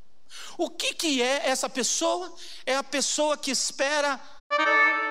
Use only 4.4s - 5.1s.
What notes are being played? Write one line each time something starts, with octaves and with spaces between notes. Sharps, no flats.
D5
D#4
A4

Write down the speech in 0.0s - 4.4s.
O que, que é essa pessoa? É a pessoa que espera